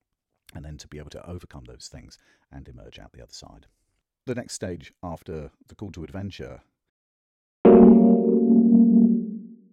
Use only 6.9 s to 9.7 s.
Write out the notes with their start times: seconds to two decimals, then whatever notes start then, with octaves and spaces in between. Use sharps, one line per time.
7.65 F#3 G3 A3 A#3 C#4